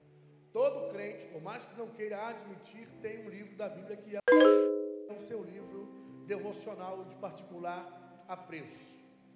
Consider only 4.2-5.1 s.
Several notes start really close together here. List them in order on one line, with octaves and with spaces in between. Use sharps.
B4 D#4 D#5 C5 G#4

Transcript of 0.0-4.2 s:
Todo crente, por mais que não queira admitir, tem um livro da Bíblia que é